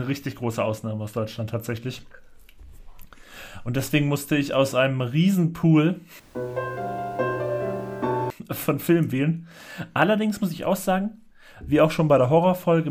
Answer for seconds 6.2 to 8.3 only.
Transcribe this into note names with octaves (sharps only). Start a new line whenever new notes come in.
B2 B4
C5
G3 F5
F5
B2 C5
D5
G3 E5
B2 A5